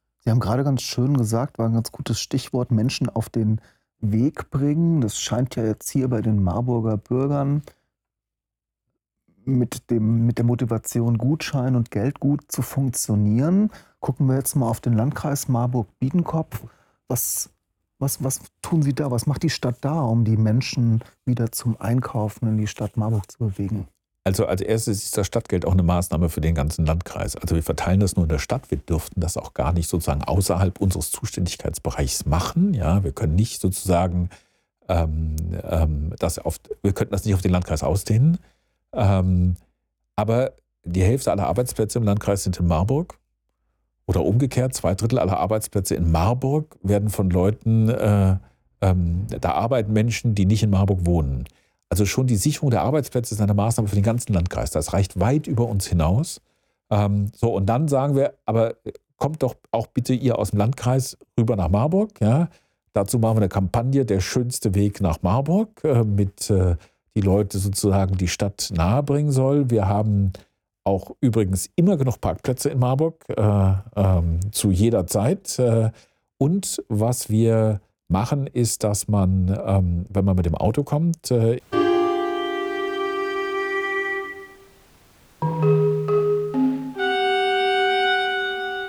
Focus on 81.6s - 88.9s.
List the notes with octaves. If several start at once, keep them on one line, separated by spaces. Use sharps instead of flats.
D4 F4 G4 G#4
D#3
G#4
G#4
C4
G4 F#5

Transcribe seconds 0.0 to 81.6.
Sie haben gerade ganz schön gesagt, war ein ganz gutes Stichwort, Menschen auf den Weg bringen. Das scheint ja jetzt hier bei den Marburger Bürgern mit, dem, mit der Motivation Gutschein und Geldgut zu funktionieren. Gucken wir jetzt mal auf den Landkreis Marburg-Biedenkopf. Was, was, was tun Sie da? Was macht die Stadt da, um die Menschen wieder zum Einkaufen in die Stadt Marburg zu bewegen? Also als erstes ist das Stadtgeld auch eine Maßnahme für den ganzen Landkreis. Also wir verteilen das nur in der Stadt. Wir dürften das auch gar nicht sozusagen außerhalb unseres Zuständigkeitsbereichs machen. Ja, wir können nicht sozusagen ähm, ähm, das auf, wir könnten das nicht auf den Landkreis ausdehnen. Ähm, aber die Hälfte aller Arbeitsplätze im Landkreis sind in Marburg. Oder umgekehrt, zwei Drittel aller Arbeitsplätze in Marburg werden von Leuten, äh, ähm, da arbeiten Menschen, die nicht in Marburg wohnen. Also schon die Sicherung der Arbeitsplätze ist eine Maßnahme für den ganzen Landkreis. Das reicht weit über uns hinaus. Ähm, so, und dann sagen wir, aber kommt doch auch bitte ihr aus dem Landkreis rüber nach Marburg. Ja? Dazu machen wir eine Kampagne, der schönste Weg nach Marburg, äh, mit äh, die Leute sozusagen die Stadt nahebringen soll. Wir haben auch übrigens immer genug Parkplätze in Marburg, äh, ähm, zu jeder Zeit. Äh, und was wir machen, ist, dass man, ähm, wenn man mit dem Auto kommt, äh,